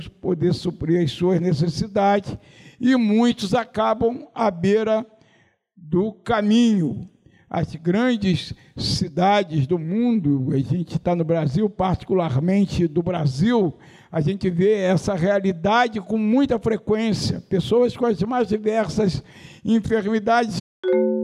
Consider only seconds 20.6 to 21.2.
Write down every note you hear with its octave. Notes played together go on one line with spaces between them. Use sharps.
A3 F#4 C5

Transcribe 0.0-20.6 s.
poder suprir as suas necessidades, e muitos acabam à beira do caminho. As grandes cidades do mundo, a gente está no Brasil, particularmente do Brasil, a gente vê essa realidade com muita frequência. Pessoas com as mais diversas enfermidades